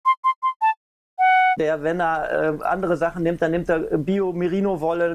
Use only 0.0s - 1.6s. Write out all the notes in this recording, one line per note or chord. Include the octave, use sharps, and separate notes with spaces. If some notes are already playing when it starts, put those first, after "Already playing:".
C6
C6
C6
A5
F#5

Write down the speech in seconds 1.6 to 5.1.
der, wenn er äh, andere Sachen nimmt, dann nimmt er Bio-Merino-Wolle,